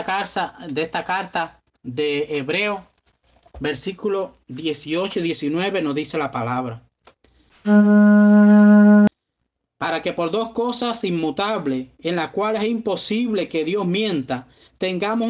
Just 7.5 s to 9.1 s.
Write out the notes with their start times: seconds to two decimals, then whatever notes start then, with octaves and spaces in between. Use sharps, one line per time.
7.65 G#3
7.84 G#3